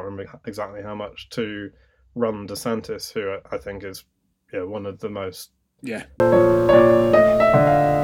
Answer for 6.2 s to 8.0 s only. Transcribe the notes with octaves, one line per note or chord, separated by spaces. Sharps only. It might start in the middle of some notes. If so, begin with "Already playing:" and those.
Already playing: A#2 A4 C5
F3 C#5
C#5
A#2 D5
A3 D#5
E5
D3
F5